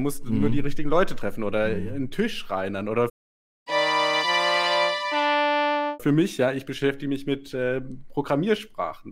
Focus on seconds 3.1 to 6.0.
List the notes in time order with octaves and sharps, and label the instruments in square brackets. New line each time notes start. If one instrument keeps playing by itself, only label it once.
[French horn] D#3 [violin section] D5 B5
[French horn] F3
D4